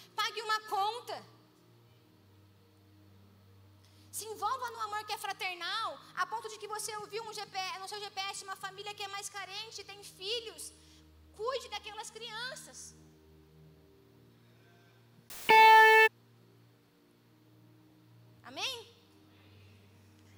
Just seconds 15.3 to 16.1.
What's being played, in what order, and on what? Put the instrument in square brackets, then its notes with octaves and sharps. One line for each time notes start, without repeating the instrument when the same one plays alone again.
[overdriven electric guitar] A4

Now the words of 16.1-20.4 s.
Amém?